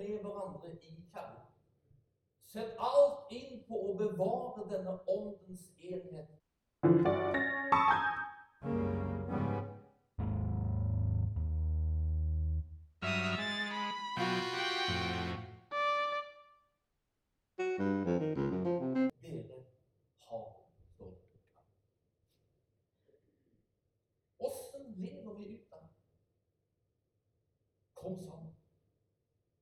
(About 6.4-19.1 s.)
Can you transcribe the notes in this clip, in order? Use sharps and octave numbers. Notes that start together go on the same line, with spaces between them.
D3 E3 F3
G1 F#4 D5
C#4 A6 A#6
A5 B5 C#6 D#6 E6
G#5 A#5 G6 G#6
C2 F#2 C#3 G3 G#3 A#3
G#2 C#3 F3 G3 B3 C#4
D#2 G#2 G#3 A#3
D#2
G2 F#3 E5 D#6 F6
G#3 A6
B5
B2 F#3 F4 F#4 G5
G4 F#5 G5
F2 A2
D5
F#4
G2
F2
D#3
C#2
F#2
F3
C3
C4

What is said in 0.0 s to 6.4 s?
med hverandre i kjærlighet. Sett alt inn på å bevare denne åndens enhet